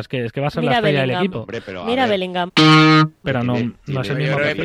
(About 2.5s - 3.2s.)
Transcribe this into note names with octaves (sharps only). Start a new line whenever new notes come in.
D#3